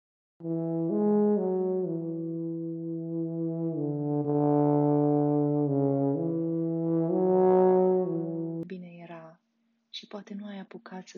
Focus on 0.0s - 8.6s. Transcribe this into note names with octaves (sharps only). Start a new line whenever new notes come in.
E3
G#3
F#3
E3
D3
D3
C#3
E3
F#3
E3